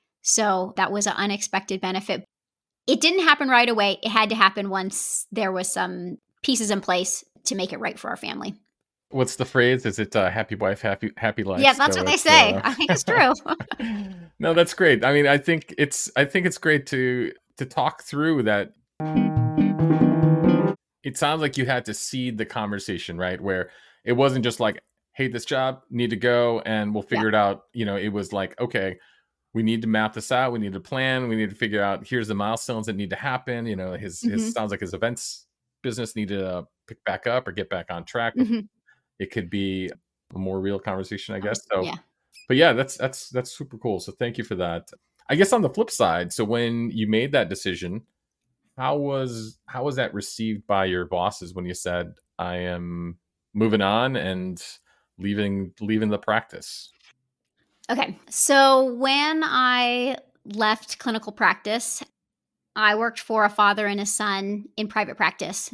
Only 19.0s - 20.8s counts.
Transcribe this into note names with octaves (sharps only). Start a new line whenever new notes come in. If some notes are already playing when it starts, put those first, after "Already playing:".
Already playing: D#3
G3 B3 D4
A#2
G3 B3 D4
D#3 E3
D#3
D#3 F#3 B3 D4
E3
D#3 E3
F3 F#3 B3 D4
G3